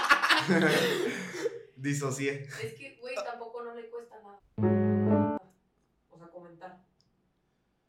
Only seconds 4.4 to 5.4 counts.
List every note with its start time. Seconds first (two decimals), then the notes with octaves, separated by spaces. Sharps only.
4.58 A2
4.62 G#2 F#3
5.06 A3 D4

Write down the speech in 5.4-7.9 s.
sea, comentar.